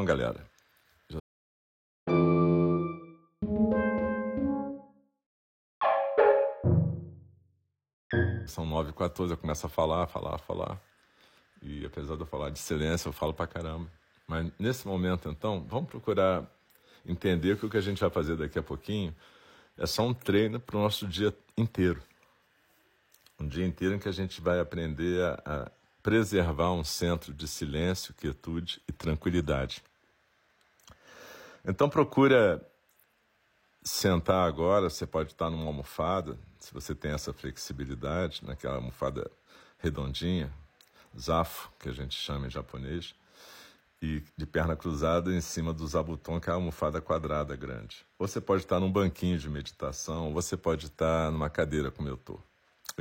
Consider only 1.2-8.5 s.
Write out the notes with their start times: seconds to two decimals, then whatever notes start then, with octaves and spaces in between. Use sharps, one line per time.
2.07 F2 E3 D6
3.42 G#3
3.56 A3
3.72 C5
3.98 C5
4.37 C#4
5.81 C#5 E5 G5 G#5 C6
6.18 G#4 A#4 C5 C#5 D#5 G#5
6.64 F#2 A#2 C#3 E3
8.11 F#2 A#2 G6 G#6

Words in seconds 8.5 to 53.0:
são 9h14, eu começo a falar, falar, falar. E apesar de eu falar de silêncio, eu falo pra caramba. Mas nesse momento, então, vamos procurar entender que o que a gente vai fazer daqui a pouquinho é só um treino para o nosso dia inteiro. Um dia inteiro em que a gente vai aprender a, a preservar um centro de silêncio, quietude e tranquilidade. Então procura sentar agora, você pode estar numa almofada, se você tem essa flexibilidade, naquela almofada redondinha, zafo, que a gente chama em japonês, e de perna cruzada em cima do zabuton, que é a almofada quadrada grande. Ou você pode estar num banquinho de meditação, ou você pode estar numa cadeira como eu estou. O